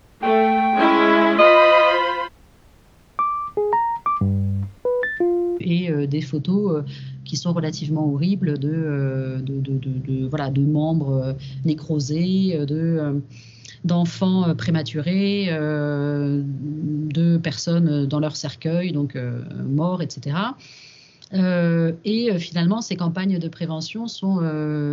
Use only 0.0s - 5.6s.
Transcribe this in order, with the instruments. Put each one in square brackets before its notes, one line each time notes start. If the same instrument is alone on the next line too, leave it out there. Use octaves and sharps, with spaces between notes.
[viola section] A3 [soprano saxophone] G5
[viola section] G#3 C#4 E4
[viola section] F4 C5 B5 [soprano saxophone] D#5
[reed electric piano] D6
G#4
A#5
D6
G2
B4
A6
F4